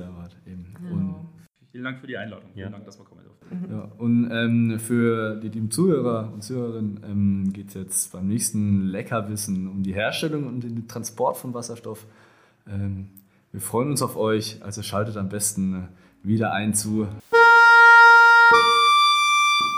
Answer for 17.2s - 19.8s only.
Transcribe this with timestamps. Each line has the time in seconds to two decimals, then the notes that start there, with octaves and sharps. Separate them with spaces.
17.33 A#4
18.53 D6